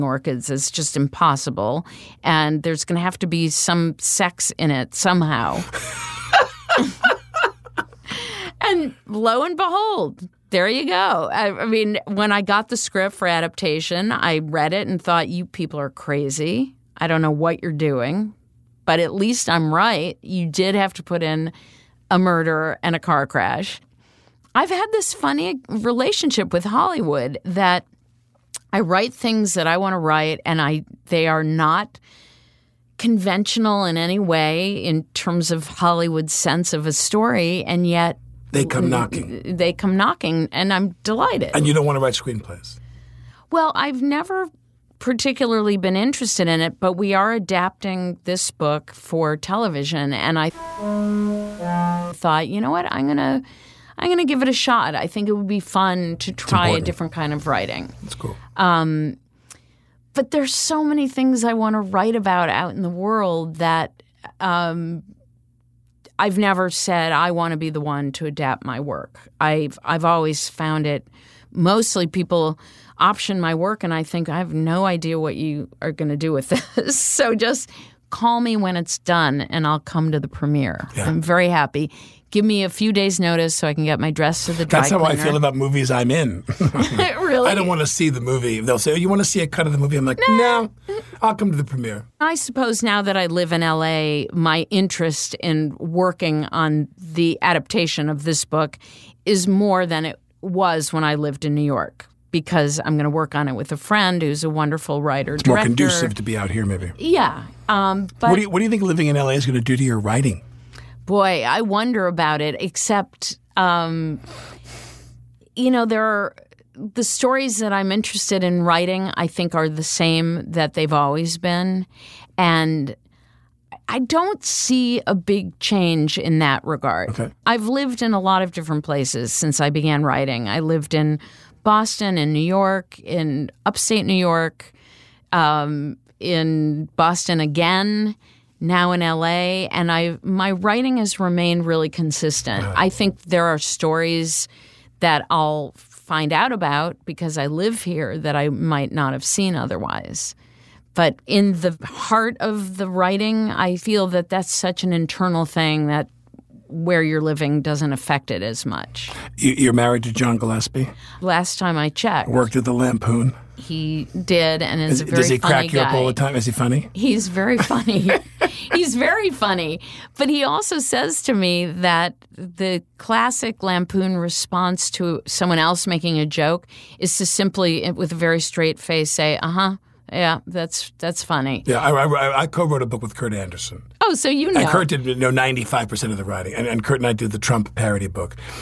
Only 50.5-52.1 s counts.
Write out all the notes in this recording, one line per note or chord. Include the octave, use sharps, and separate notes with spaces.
E4
G#3
F3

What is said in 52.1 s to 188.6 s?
thought, you know what? I'm to I'm to give it a shot. I think it would be fun to try a different kind of writing. That's cool. Um, But there's so many things I want to write about out in the world that um, I've never said I want to be the one to adapt my work. I've I've always found it mostly people option my work and I think I have no idea what you are going to do with this. so just call me when it's done and I'll come to the premiere. Yeah. I'm very happy. Give me a few days notice so I can get my dress to the dry That's how I feel about movies I'm in. really? I don't want to see the movie. They'll say, oh, you want to see a cut of the movie? I'm like, no, I'll come to the premiere. I suppose now that I live in LA, my interest in working on the adaptation of this book is more than it was when I lived in New York because I'm going to work on it with a friend who's a wonderful writer. It's more conducive to be out here, maybe. Yeah. Um, but What do, you, what do you think living in LA is going to do to your writing? boy, I wonder about it, except, um, you know, there are the stories that I'm interested in writing, I think, are the same that they've always been. And I don't see a big change in that regard. Okay. I've lived in a lot of different places since I began writing. I lived in Boston, in New York, in upstate New York, um, in Boston again, now in LA, and I my writing has remained really consistent. I think there are stories that I'll find out about because I live here that I might not have seen otherwise. But in the heart of the writing, I feel that that's such an internal thing that where you're living doesn't affect it as much. You, you're married to John Gillespie, Last time I checked, worked at the Lampoon. he did, and is Is- very does he crack you up all the time? Is he funny? He's very funny. He's very funny. But he also says to me that the classic lampoon response to someone else making a joke is to simply, with a very straight face, say, uh huh, yeah, that's that's funny. Yeah, I, I, I co-wrote a book with Kurt Andersen. Oh, so you know. And Kurt did you know ninety five percent of the writing, and, and Kurt and I did the Trump parody book.